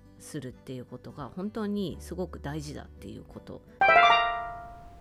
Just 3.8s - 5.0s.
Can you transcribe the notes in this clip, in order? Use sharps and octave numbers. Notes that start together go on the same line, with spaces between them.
G5
E5
F5
D6
A#5